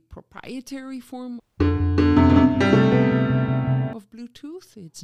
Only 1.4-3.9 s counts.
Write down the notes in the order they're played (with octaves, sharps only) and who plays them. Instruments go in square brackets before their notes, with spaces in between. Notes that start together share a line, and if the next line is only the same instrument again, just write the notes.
[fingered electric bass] F2 [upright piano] D3
[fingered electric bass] F2
[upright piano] D3 [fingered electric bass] B3
[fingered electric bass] F2 [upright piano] C3
[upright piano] B2
[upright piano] C3 [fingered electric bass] D4
[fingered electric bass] G2
[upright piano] G3
[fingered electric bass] C3 [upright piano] A3
[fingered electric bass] C3 [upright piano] B3
[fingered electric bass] C3
C3
C3
C3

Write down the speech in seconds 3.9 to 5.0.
of Bluetooth. It's